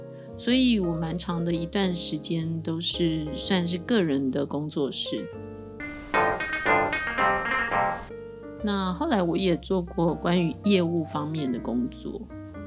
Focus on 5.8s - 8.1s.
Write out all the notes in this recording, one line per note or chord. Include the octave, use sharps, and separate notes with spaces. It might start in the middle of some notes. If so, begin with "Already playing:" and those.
Already playing: D4
A1 G2 D3 F3 D#4
D#4
D#4
A1 G2 D3 F3 D4
D#4
A#3
F2 C3 G3 C4
A#3
C4
A#3
F2 C3 G3 A#3